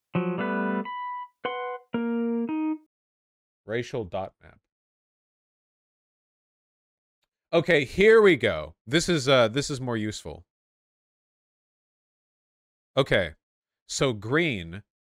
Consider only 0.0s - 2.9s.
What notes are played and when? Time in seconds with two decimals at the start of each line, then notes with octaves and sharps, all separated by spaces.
0.15 F3 F#3
0.38 G3 A3 B3 B4
0.85 B5
1.45 B4 F#5 C6
1.94 A#3 A#4
2.49 D#4